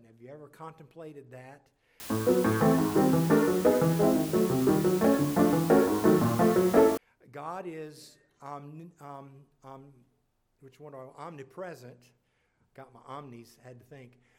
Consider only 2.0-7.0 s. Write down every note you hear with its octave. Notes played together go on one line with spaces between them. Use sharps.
A2
F#3 B3
A2
E3 A3 C4 E4
G#2
D#3 G3 C4
E3
A3 D4 G4 A#4
F#3
B3 D#4 G#4
E3
G#3 C4 E4
D#3
F#3 A3
C3
D#3 G3
F#3
A3 C#4
D3
F3 A3 D4
E3
A3 C#4 F#4 A#4
G#2
D#3 F#3 A3
A#2
F3 A3
F#3
A#3 C#4 E4 A4